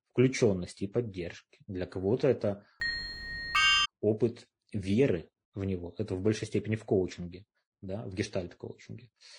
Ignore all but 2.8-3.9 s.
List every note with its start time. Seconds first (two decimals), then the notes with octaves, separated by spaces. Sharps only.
2.81 A#6
3.55 D6 D#6 G6 C#7 F7 G7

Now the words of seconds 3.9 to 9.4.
опыт веры в него. Это в большей степени в коучинге, да, в гештальт-коучинге.